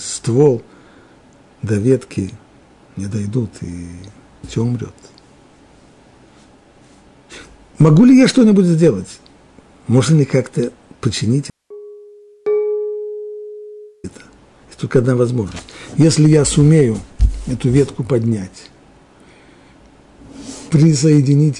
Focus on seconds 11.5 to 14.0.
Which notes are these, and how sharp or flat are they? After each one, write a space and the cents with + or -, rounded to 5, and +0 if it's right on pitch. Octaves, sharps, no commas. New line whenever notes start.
G#4 -5
G#4 +20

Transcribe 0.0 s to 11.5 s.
ствол, до ветки не дойдут, и все умрет. Могу ли я что-нибудь сделать? Можно ли как-то починить